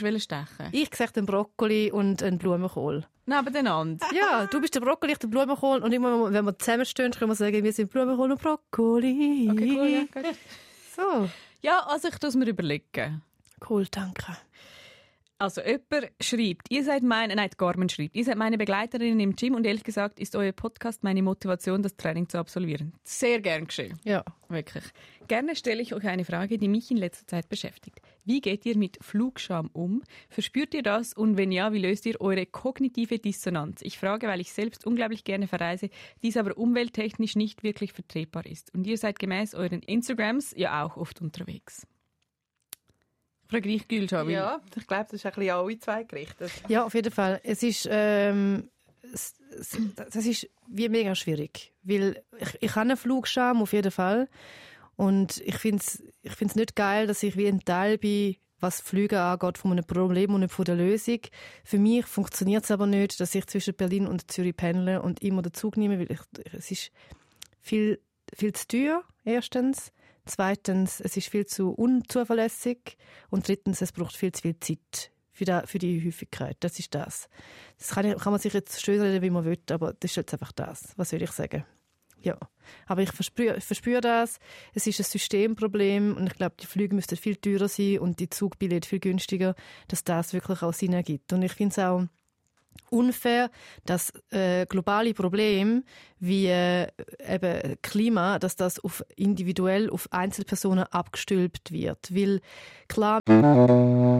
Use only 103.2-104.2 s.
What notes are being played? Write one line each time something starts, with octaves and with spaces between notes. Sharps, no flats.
A2
D3
B2
B2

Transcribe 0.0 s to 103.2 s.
du stechen? Ich sehe den Brokkoli und einen Blumenkohl. Nebeneinander. Ja, du bist der Brokkoli, ich der Blumenkohl. Und immer, wenn wir zusammenstehen, können wir sagen, wir sind Blumenkohl und Brokkoli. Okay, cool, ja, gut. So. Ja, also ich es mir überlegen. Cool, danke. Also jemand schreibt, ihr seid meine, nein, Carmen schreibt, ihr seid meine Begleiterin im Gym und ehrlich gesagt ist euer Podcast meine Motivation, das Training zu absolvieren. Sehr gern geschehen. Ja. Wirklich. Gerne stelle ich euch eine Frage, die mich in letzter Zeit beschäftigt. Wie geht ihr mit Flugscham um? Verspürt ihr das? Und wenn ja, wie löst ihr eure kognitive Dissonanz? Ich frage, weil ich selbst unglaublich gerne verreise, dies aber umwelttechnisch nicht wirklich vertretbar ist. Und ihr seid gemäß euren Instagrams ja auch oft unterwegs. Gülscha. weil- Ja, ich glaube, das ist ein bisschen alle zwei gerichtet. Ja, auf jeden Fall. Es ist, ähm, es, es, das ist wie mega schwierig. Weil ich, ich habe einen Flugscham, auf jeden Fall. Und ich finde es ich find's nicht geil, dass ich wie ein Teil bin, was Flüge angeht, von einem Problem und nicht von der Lösung. Für mich funktioniert es aber nicht, dass ich zwischen Berlin und Zürich pendle und immer den Zug nehme, weil ich, es ist viel, viel zu teuer, erstens. Zweitens, es ist viel zu unzuverlässig. Und drittens, es braucht viel zu viel Zeit für die, für die Häufigkeit. Das ist das. Das kann, kann man sich jetzt schön reden, wie man will, aber das ist jetzt einfach das. Was soll ich sagen? Ja. Aber ich verspüre, verspüre das. Es ist ein Systemproblem und ich glaube, die Flüge müssten viel teurer sein und die Zugbillette viel günstiger, dass das wirklich auch Sinn ergibt. Und ich finde es auch unfair, dass äh, globale Probleme wie äh, eben Klima, dass das auf individuell auf Einzelpersonen abgestülpt wird, weil klar